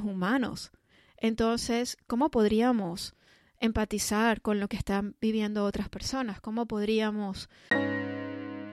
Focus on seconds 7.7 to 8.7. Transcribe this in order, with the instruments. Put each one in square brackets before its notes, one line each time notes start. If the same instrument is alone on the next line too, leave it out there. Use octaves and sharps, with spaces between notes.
[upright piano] G#2 [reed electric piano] C#4 B4 [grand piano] A#6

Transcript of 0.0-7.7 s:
humanos, entonces, ¿cómo podríamos empatizar con lo que están viviendo otras personas? ¿Cómo podríamos